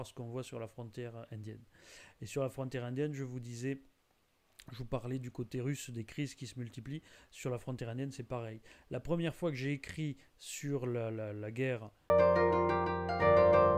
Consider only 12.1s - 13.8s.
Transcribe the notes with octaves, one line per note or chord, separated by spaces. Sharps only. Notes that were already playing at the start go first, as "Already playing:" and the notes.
Already playing: F2 F3 A#4 D5
G4 C5
F4 A#4
F4
G4
G4
F5
G1 F2 F3 A#4 D5
G4 C5
G4 C5